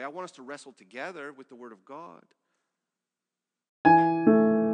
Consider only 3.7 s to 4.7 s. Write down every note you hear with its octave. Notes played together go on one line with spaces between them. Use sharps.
E3 G#5
A3